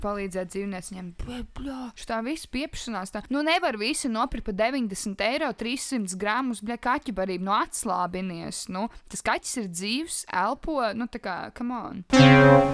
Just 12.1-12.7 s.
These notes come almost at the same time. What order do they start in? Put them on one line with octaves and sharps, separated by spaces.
C4 C#4 C#3